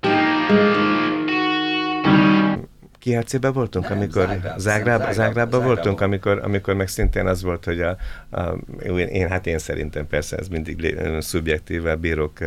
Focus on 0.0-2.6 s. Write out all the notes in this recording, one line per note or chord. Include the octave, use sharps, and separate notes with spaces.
F3 A#3 D#4 G4
G#3
D#3
F#4
B2 D#3 G3 C#4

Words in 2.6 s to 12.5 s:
Kielcébe voltunk, nem, amikor Zágráb, Zágráb, Zágrábban voltunk, amikor, amikor meg szintén az volt, hogy a, a, én, hát én szerintem persze ez mindig szubjektív, a bírók